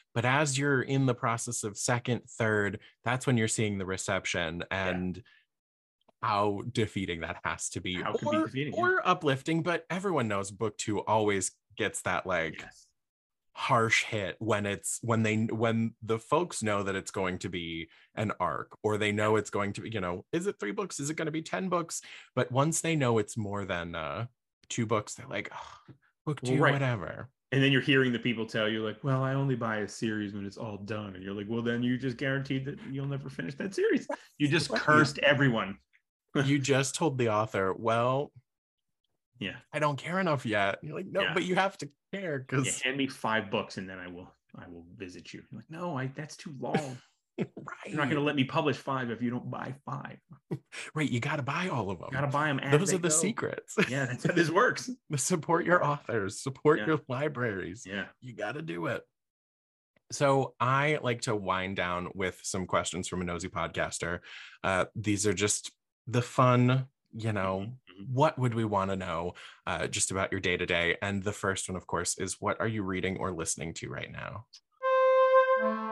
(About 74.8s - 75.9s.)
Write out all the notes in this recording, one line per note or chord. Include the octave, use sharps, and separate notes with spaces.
C5
A3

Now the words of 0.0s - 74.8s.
But as you're in the process of second, third, that's when you're seeing the reception and yeah. how defeating that has to be. How or, be defeating, or uplifting, but everyone knows book two always gets that like yes harsh hit when it's when they when the folks know that it's going to be an arc or they know it's going to be you know is it three books is it going to be 10 books but once they know it's more than uh two books they're like oh, book two right. whatever. And then you're hearing the people tell you like well i only buy a series when it's all done. And you're like well then you just guaranteed that you'll never finish that series. You just cursed everyone. You just told the author well yeah. I don't care enough yet. You're like no yeah. but you have to care because yeah, hand me five books and then i will i will visit you. You're like no i that's too long right you're not going to let me publish five if you don't buy five. Right you got to buy all of them. Got to buy them those are the go. secrets. Yeah that's how this works. Support your authors support yeah. your libraries. Yeah. You got to do it. So I like to wind down with some questions from a nosy podcaster. Uh, these are just the fun you know mm-hmm, mm-hmm. what would we want to know uh, just about your day to day and the first one of course is what are you reading or listening to right now